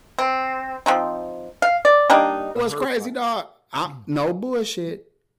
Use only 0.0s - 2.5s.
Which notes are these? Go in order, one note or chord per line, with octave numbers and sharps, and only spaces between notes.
C4
F3 C4 D#4
F5
D5
G3 A#3 D4 D#4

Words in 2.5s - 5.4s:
what's crazy, dog? I, no bullshit.